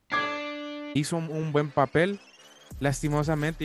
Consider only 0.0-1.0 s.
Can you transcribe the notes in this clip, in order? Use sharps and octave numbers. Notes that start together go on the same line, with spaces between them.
D4 D6 G#6 C7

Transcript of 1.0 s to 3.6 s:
hizo un, buen papel. Lastimosamente,